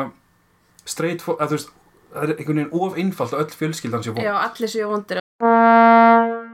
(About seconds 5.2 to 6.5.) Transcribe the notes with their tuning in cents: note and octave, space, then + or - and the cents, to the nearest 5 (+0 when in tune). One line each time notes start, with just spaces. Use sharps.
A#3 -25